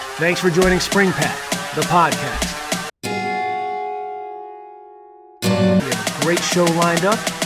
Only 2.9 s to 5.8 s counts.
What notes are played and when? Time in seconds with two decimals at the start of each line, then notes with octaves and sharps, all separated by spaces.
3.03 F4 F#4 G#4
5.42 G2 A#2 F#3 G4 D5 A5